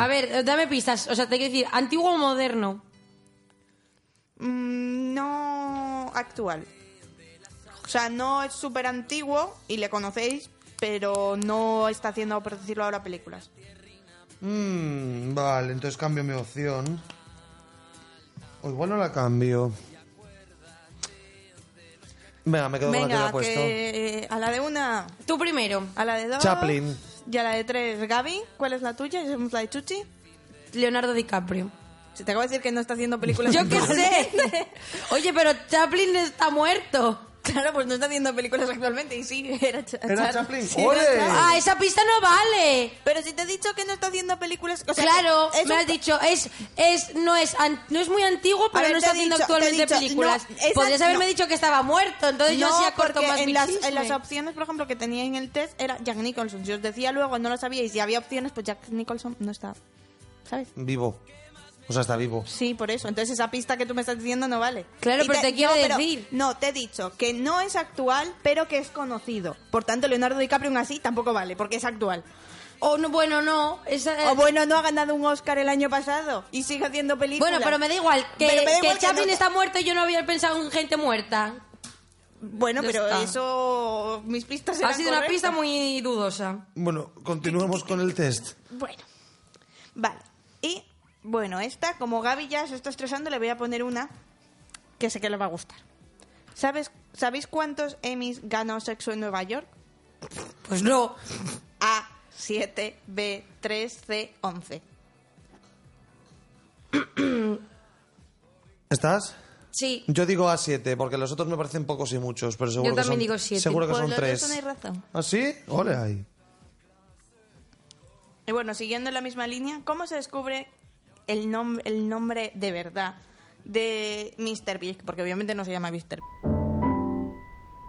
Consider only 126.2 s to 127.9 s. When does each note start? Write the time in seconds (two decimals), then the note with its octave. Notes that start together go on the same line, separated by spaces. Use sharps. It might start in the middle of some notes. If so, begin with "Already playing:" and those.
Already playing: B5
126.43 F1 F2 D3 F3 A3
126.82 G2 F3 C4 B5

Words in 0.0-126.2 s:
A ver, dame pistas. O sea, te quiero decir, antiguo o moderno. Mm, no actual. O sea, no es súper antiguo y le conocéis, pero no está haciendo, por decirlo ahora, películas. Mm, vale, entonces cambio mi opción. O igual no la cambio. Venga, me quedo con la que Venga, he puesto. que a la de una, Tú primero. a la de dos. Chaplin. Y a la de tres, Gaby. ¿Cuál es la tuya? ¿Hacemos la de Chuchi? Leonardo DiCaprio. Se te acabo de decir que no está haciendo películas. Yo qué sé. Oye, pero Chaplin está muerto. Claro, pues no está haciendo películas actualmente y sí, era, Cha- ¿Era Cha- Chaplin? sí, ¡Ole! era Chaplin. Ah, esa pista no vale. Pero si te he dicho que no está haciendo películas... o sea, claro, me has dicho, es, es, no es, an- no es muy antiguo, pero ver, no está haciendo dicho- actualmente dicho, películas. no, esa- Podrías haberme no. dicho que estaba muerto, entonces yo no, sí acorto porque más en las, en las opciones, por ejemplo, que tenía en el test era Jack Nicholson. Si os decía luego, no lo sabíais, y había opciones, pues Jack Nicholson no está. ¿Sabes? Vivo. O sea, está vivo. Sí, por eso. Entonces esa pista que tú me estás diciendo no vale. Claro, Y pero te quiero no, pero- decir. no, te he dicho que no es actual, pero que es conocido. Por tanto, Leonardo DiCaprio aún así tampoco vale, porque es actual. O no, bueno, no. esa- O bueno, no ha ganado un Oscar el año pasado y sigue haciendo películas. bueno, pero me da igual. Que, da que igual que Chaplin no- está muerto y yo no había pensado en gente muerta. Bueno, pero está. eso... Mis pistas Ha sido una pista muy dudosa. Bueno, continuemos con el test. Bueno, vale. Y, bueno, esta, como Gaby ya se está estresando, le voy a poner una que sé que le va a gustar. ¿Sabes, ¿Sabéis cuántos Emmys ganó Sexo en Nueva York? Pues no. A, 7, B, 3, C, 11. ¿Estás? Sí. Yo digo A7, porque los otros me parecen pocos y muchos, pero seguro Yo que también son, digo siete. Seguro que Pues son los dos tres. tenéis razón. ¿Ah, sí? Ole ahí. Y bueno, siguiendo en la misma línea, ¿cómo se descubre el, nom- el nombre de verdad de Mr. Big? Porque obviamente no se llama Mr.